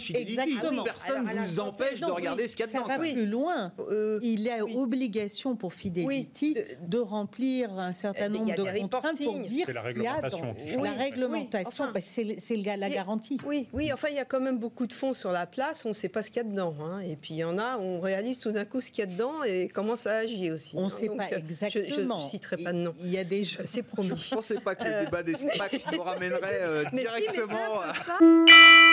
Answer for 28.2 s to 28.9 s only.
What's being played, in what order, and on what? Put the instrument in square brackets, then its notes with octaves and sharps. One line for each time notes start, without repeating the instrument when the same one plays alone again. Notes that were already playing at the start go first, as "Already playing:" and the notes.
Already playing: [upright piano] E4
[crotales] E6 B6 D7 F#7